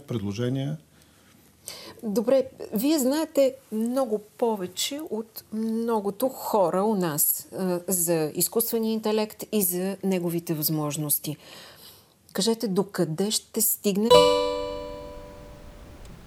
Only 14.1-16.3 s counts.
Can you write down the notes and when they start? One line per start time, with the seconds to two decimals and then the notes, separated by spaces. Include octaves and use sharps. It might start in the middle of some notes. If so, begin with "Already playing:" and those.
14.11 D4 B4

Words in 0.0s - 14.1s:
предложения. Добре, вие знаете много повече от многото хора у нас за изкуствения интелект и за неговите възможности. Кажете, докъде ще стигне